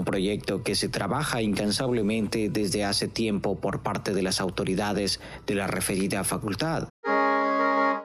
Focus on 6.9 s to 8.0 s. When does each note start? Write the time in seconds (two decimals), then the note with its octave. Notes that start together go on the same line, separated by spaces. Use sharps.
7.04 G#3 C#4 G#4 A#4
7.59 A#4
7.77 A#4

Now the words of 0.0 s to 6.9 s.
proyecto que se trabaja incansablemente desde hace tiempo por parte de las autoridades de la referida facultad.